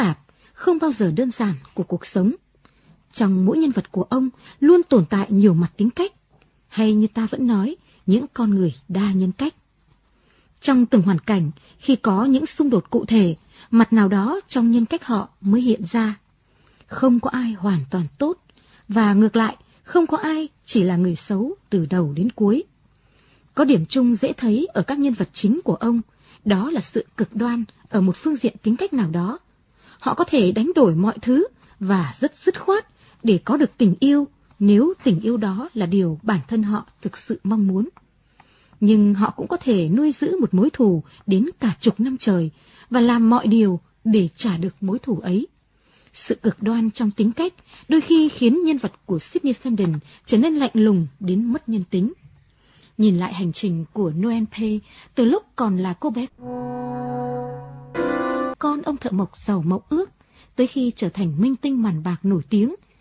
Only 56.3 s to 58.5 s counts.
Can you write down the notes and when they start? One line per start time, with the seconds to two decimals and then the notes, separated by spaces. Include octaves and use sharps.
56.40 C#3 B3
57.95 C4 D4 E4 F4 B4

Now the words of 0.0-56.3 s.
tạp, không bao giờ đơn giản của cuộc sống. Trong mỗi nhân vật của ông luôn tồn tại nhiều mặt tính cách, hay như ta vẫn nói, những con người đa nhân cách. Trong từng hoàn cảnh, khi có những xung đột cụ thể, mặt nào đó trong nhân cách họ mới hiện ra. Không có ai hoàn toàn tốt, và ngược lại, không có ai chỉ là người xấu từ đầu đến cuối. Có điểm chung dễ thấy ở các nhân vật chính của ông, đó là sự cực đoan ở một phương diện tính cách nào đó. Họ có thể đánh đổi mọi thứ và rất dứt khoát để có được tình yêu nếu tình yêu đó là điều bản thân họ thực sự mong muốn. Nhưng họ cũng có thể nuôi giữ một mối thù đến cả chục năm trời và làm mọi điều để trả được mối thù ấy. Sự cực đoan trong tính cách đôi khi khiến nhân vật của Sydney Sheldon trở nên lạnh lùng đến mất nhân tính. Nhìn lại hành trình của Noel Pay từ lúc còn là cô bé